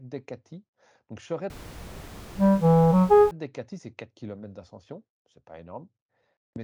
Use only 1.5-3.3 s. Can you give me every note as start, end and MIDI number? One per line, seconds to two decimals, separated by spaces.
2.38 2.54 55
2.61 2.88 52
2.93 3.03 54
3.10 3.23 68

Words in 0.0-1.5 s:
de Cati. Donc Choret